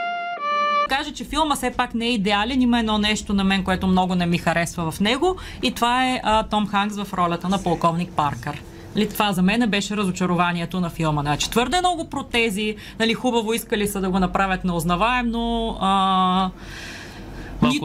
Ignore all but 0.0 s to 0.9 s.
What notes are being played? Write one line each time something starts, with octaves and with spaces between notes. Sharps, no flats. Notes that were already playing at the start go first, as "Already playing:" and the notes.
Already playing: F5
D5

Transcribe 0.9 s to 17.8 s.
кажа, че филма все пак не е идеален, има едно нещо на мен, което много не ми харесва в него и това е а, Том Ханкс в ролята на полковник Паркър. Нали, това за мен беше разочарованието на филма. Значи, твърде много протези, нали, хубаво искали са да го направят неузнаваем, но а, Малко-